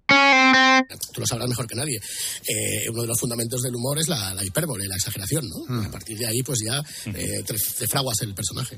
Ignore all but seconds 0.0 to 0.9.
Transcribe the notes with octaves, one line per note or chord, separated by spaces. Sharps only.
C#4
C4
C4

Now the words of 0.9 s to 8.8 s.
tú lo sabrás mejor que nadie. eh, uno de los fundamentos del humor es la, la hipérbole, la exageración, ¿no? A partir de ahí, pues ya eh, te, te fraguas el personaje.